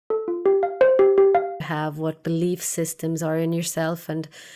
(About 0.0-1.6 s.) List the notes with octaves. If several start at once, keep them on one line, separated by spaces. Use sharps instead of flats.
A4
F4
G4
F5
C5
G4
G4
F5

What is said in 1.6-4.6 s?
have, what belief systems are in yourself, and